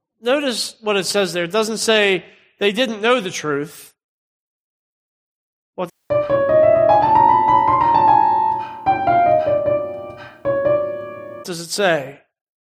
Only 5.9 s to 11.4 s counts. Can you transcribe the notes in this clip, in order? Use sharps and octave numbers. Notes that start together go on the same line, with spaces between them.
D5
C#5
D#5
E5
D#5
G#5
A5
A#5
B5
B5
C6
A#5
A5
G#5
G5
F5
D#5
D5
D5
C#5
D5